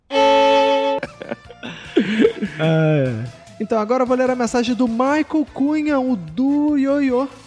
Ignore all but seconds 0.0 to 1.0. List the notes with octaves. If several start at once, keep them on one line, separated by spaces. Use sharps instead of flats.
C#4 A4